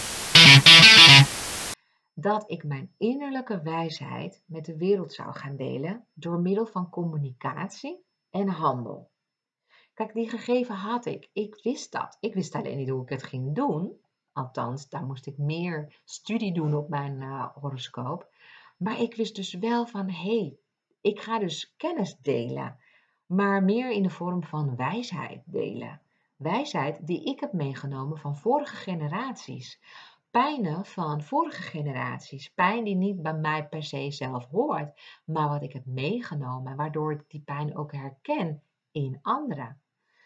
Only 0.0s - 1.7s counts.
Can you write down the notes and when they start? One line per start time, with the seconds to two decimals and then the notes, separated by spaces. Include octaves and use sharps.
0.36 E3
0.46 C#3
0.67 E3
0.83 A3
0.98 E3
1.09 C#3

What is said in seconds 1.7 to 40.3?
dat ik mijn innerlijke wijsheid met de wereld zou gaan delen door middel van communicatie en handel. Kijk, die gegeven had ik. Ik wist dat. Ik wist alleen niet hoe ik het ging doen. Althans, daar moest ik meer studie doen op mijn uh, horoscoop. Maar ik wist dus wel van, hé, hey, ik ga dus kennis delen, maar meer in de vorm van wijsheid delen. Wijsheid die ik heb meegenomen van vorige generaties. Pijnen van vorige generaties. Pijn die niet bij mij per se zelf hoort, maar wat ik heb meegenomen, waardoor ik die pijn ook herken in anderen.